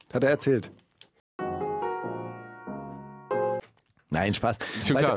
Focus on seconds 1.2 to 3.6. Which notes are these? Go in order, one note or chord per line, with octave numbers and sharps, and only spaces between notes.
F#1 F2 D#3 G#3 F#4
G#4
F#4 A#4
A#1 A#2 F3 G#3
C#2 C#3 G#3
A#2 F#3 G#4 C5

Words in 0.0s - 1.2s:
Hat er erzählt.